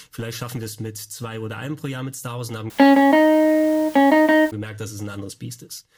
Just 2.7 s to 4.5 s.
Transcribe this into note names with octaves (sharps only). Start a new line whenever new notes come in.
C#4
C#4
D#4
C#4
D#4
D#4